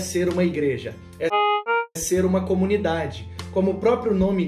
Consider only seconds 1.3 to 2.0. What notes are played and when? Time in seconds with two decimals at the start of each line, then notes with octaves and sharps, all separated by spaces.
1.32 G#4
1.67 A#4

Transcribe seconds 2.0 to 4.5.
ser uma comunidade. Como o próprio nome